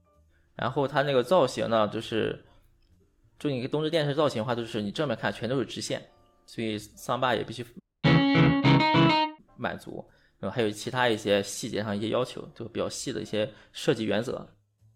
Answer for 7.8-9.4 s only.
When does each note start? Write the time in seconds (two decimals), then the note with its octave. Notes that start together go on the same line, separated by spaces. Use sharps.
8.05 D#2 C#3 E3 C#4
8.35 D#2 C#3 E3
8.64 C#2 C#3 E3 D#4
8.80 D#4
8.94 C#2 C#3 E3 E4
9.09 D#4